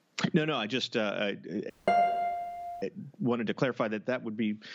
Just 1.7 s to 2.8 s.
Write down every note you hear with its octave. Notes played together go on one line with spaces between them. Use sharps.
F5